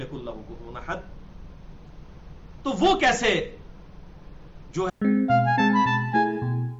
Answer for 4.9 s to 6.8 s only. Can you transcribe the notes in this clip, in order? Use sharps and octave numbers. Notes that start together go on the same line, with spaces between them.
G#3 C4
B2 F5
G#5
G#3 C4 A5
B5
B2 A5
A3 E4 G#4 G#5
B2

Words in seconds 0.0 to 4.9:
یکن له کفوا احد۔ تو وہ کیسے جو